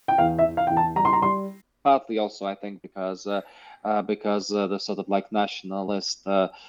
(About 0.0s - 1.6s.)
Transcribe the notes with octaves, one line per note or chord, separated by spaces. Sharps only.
G5
E2 F5
E5
E3
F5
E2 G5
A5
G3 A#5
C6
A#5
G3 C6